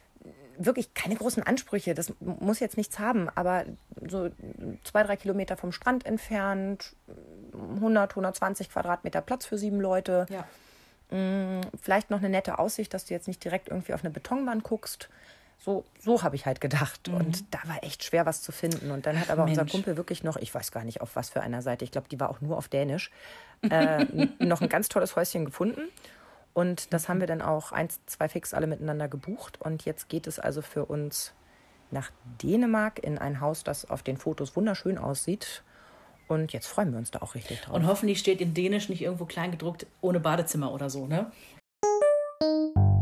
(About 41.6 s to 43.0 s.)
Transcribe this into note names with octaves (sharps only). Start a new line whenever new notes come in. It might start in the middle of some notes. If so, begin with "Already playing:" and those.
G#4
D5
D#4
G1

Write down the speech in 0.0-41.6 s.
wirklich keine großen Ansprüche. Das muss jetzt nichts haben, aber so zwei, drei Kilometer vom Strand entfernt, 100, 120 Quadratmeter Platz für sieben Leute. Ja. Mm, vielleicht noch eine nette Aussicht, dass du jetzt nicht direkt irgendwie auf eine Betonwand guckst. So, so habe ich halt gedacht. Mhm. Und da war echt schwer, was zu finden. Und dann hat aber Mensch. unser Kumpel wirklich noch, ich weiß gar nicht auf was für einer Seite, ich glaube, die war auch nur auf Dänisch, äh, noch ein ganz tolles Häuschen gefunden. Und das haben wir dann auch eins, zwei fix alle miteinander gebucht. Und jetzt geht es also für uns nach Dänemark in ein Haus, das auf den Fotos wunderschön aussieht. Und jetzt freuen wir uns da auch richtig drauf. Und hoffentlich steht in Dänisch nicht irgendwo klein gedruckt ohne Badezimmer oder so, ne?